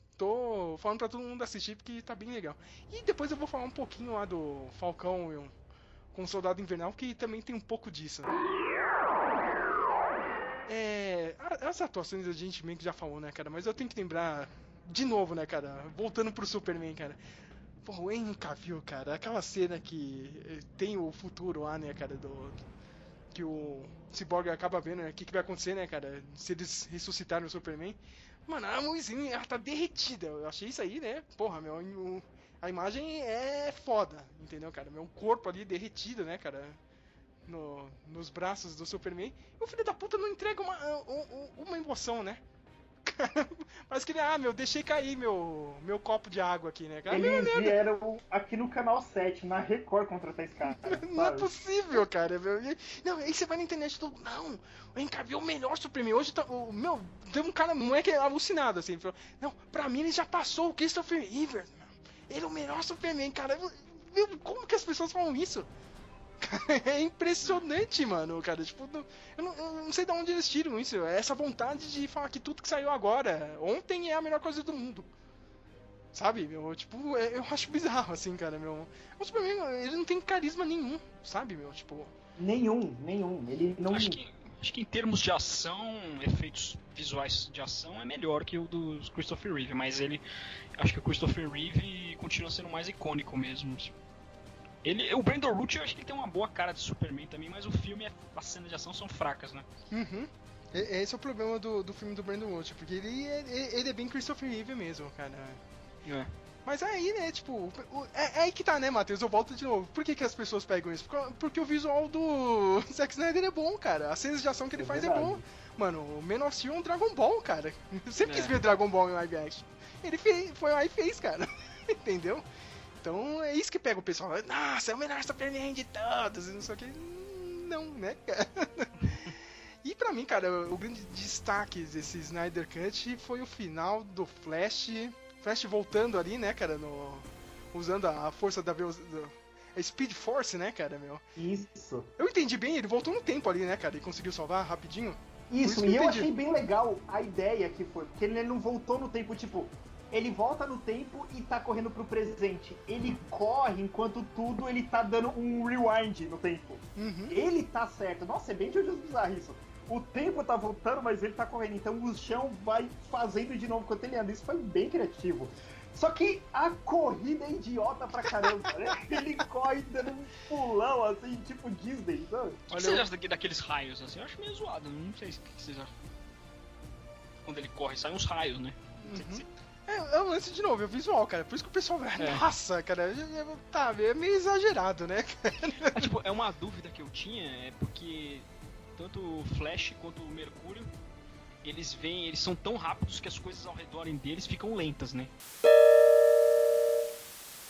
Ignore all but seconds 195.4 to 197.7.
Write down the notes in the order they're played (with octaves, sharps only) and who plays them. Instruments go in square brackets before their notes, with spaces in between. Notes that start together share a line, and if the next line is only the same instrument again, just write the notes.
[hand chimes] A#4 D5 D#5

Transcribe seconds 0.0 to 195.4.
tô falando pra todo mundo assistir porque tá bem legal. E depois eu vou falar um pouquinho lá do Falcão e o- com o Soldado Invernal, que também tem um pouco disso. né? É, as atuações a gente meio que já falou, né, cara? Mas eu tenho que lembrar de novo, né, cara? Voltando pro Superman, cara. Pô, o Henry Cavill, cara, aquela cena que eh, tem o futuro lá, né, cara, do que o Cyborg acaba vendo, né, o que, que vai acontecer, né, cara, se eles ressuscitarem o Superman. Mano, a mãozinha, ela tá derretida. Eu achei isso aí, né? Porra, meu, o- A imagem é foda, entendeu, cara? Meu corpo ali derretido, né, cara? No, nos braços do Superman. E o filho da puta não entrega uma, um- um- uma emoção, né? Cara, Parece que ele, ah, meu, deixei cair meu, meu copo de água aqui, né, cara? Meu, Eles vieram aqui no canal 7, na Record, contratar esse cara. Não é sabe? possível, cara. meu. E- Não, aí você vai na internet e todo. Não, o Cavill é o melhor Superman. Hoje tá. O, meu, tem um cara, não é que é alucinado assim. Falou, não, pra mim ele já passou o Christopher Reeve. meu. Ele é o melhor Superman, cara. Meu, como que as pessoas falam isso? É impressionante, mano, cara. Tipo, não- eu, não, eu não sei de onde eles tiram isso. É essa vontade de falar que tudo que saiu agora, ontem é a melhor coisa do mundo. Sabe, meu? Tipo, é- eu acho bizarro, assim, cara, meu. O Superman, ele não tem carisma nenhum, sabe, meu? Tipo. Nenhum, nenhum. Ele não. Acho que, acho que em termos de ação, efeitos visuais de ação é melhor que o do Christopher Reeve, mas ele. Acho que o Christopher Reeve continua sendo mais icônico mesmo. Ele, o Brandon Root eu acho que ele tem uma boa cara de Superman também, mas o filme, as cenas de ação são fracas, né? Uhum. Esse é o problema do, do filme do Brandon Roach, porque ele, é- ele é bem Christopher Reeve mesmo, cara. É. Mas aí, né, tipo, o- é, é aí que tá, né, Matheus? Eu volto de novo. Por que, que as pessoas pegam isso? Porque, porque o visual do Zack Snyder é bom, cara. As cenas de ação que ele É faz verdade. é bom. Mano, o Man of Steel é um Dragon Ball, cara. Eu sempre É. quis ver Dragon Ball em live action. Ele fez, foi lá e fez, cara. Entendeu? Então é isso que pega o pessoal. Nossa, é o melhor Superman de todos. E não sei o que. Não, né, cara? E pra mim, cara, o grande destaque desse Snyder Cut foi o final do Flash. Flash voltando ali, né, cara, no. Usando a força da velocidade. A Speed Force, né, cara, meu? Isso. Eu entendi bem, ele voltou no tempo ali, né, cara? E conseguiu salvar rapidinho. Isso, isso e eu eu achei bem legal a ideia que foi, porque ele não voltou no tempo, tipo, ele volta no tempo e tá correndo pro presente. Ele corre enquanto tudo ele tá dando um rewind no tempo. Uhum. Ele tá certo. Nossa, é bem Jojo's bizarro isso. O tempo tá voltando, mas ele tá correndo. Então o chão vai fazendo de novo enquanto ele anda. Isso foi bem criativo. Só que a corrida é idiota pra caramba. né? Ele corre dando um pulão, assim, tipo Disney, sabe? O que Olha, vocês acham daqueles raios assim? Eu acho meio zoado, não sei o que vocês acham. Quando ele corre, saem uns raios, né? Uhum. É, é um lance de novo, é o visual, cara. Por isso que o pessoal vai. É. Nossa, cara, é- é- tá, é meio exagerado, né, cara? Ah, tipo, é uma dúvida que eu tinha, é porque tanto o Flash quanto o Mercúrio, eles vêm, eles são tão rápidos que as coisas ao redor deles ficam lentas, né?